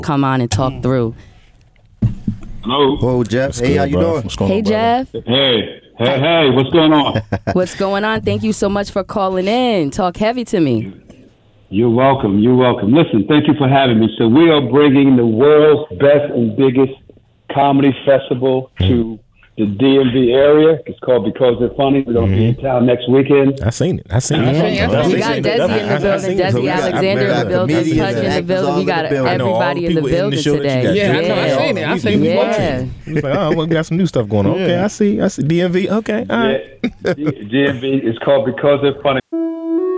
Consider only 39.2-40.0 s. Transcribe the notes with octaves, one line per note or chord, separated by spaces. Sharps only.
E4
F#4